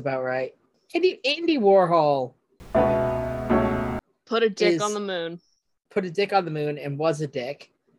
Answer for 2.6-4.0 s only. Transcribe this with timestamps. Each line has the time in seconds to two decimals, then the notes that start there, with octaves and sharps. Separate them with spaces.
2.75 C#2 B2 B3 F#4 B4 E5
3.50 C#2 B2 A3 F#4 C#5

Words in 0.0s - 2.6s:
about right. Andy Andy Warhol